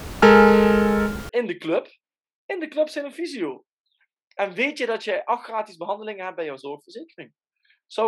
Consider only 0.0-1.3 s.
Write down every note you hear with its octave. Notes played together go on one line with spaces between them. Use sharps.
G#3 A4 A#4 G#5 F6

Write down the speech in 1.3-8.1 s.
in de club, in de club zijn een fysio. En weet je dat je acht gratis behandelingen hebt bij jouw zorgverzekering? Zou